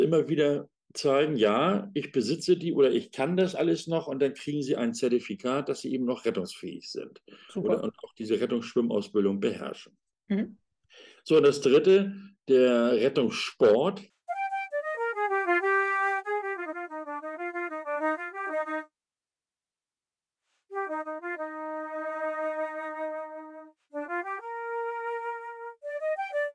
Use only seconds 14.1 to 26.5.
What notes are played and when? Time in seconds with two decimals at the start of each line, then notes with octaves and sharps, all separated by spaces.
14.27 F5
14.33 G5
14.50 G5
14.71 D5
14.81 D#5
14.97 A#4
15.14 G#4
15.30 G4
15.45 F4
15.61 G4
16.25 G#4
16.41 G4
16.57 F4
16.66 D#4
16.73 F4
16.89 D#4
17.05 D4
17.21 D#4
17.37 F4
17.53 F4
17.69 D#4
17.85 D4
18.00 D#4
18.17 F4
18.33 G4
18.49 D#4
18.65 D#4
20.72 G4
20.89 D#4
21.04 D#4
21.20 F4
21.37 D#4
23.92 D4
24.08 F4
24.24 G4
24.40 A#4
25.84 D5
26.00 D#5
26.16 G5
26.32 D5